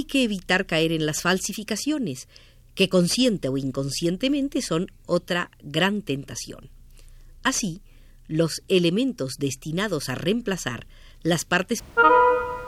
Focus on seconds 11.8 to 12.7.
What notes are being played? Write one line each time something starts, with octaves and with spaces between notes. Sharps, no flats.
A#4
D#4
B4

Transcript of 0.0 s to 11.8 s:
que evitar caer en las falsificaciones, que consciente o inconscientemente son otra gran tentación. Así, los elementos destinados a reemplazar las partes